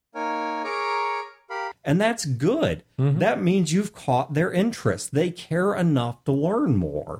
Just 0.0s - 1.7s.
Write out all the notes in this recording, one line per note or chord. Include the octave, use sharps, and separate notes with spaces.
A#3 D#4 A#4 C#5 G#5
G#4 A#4 C#5 A#5 C#6 D6
G4 A#4 F5 B5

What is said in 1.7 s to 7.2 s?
And that's good. Mm-hmm. That means you've caught their interest. They care enough to learn more.